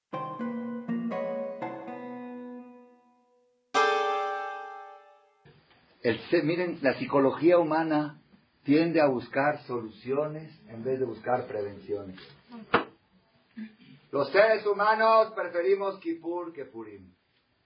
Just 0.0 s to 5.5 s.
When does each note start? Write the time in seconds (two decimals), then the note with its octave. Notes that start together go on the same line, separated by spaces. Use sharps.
0.13 C2 D#3 C5 G5
0.39 A#3 B4
0.88 F3 A#3 A#4
1.11 G#3 B4 C#5 D#5 F#5
1.62 C2 E4 C5 F#5 A5
1.88 B3
3.74 G#4 A4 D5 G5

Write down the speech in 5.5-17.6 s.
el, miren, la psicología humana tiende a buscar soluciones en vez de buscar prevenciones. Los seres humanos preferimos Kippur que Purim.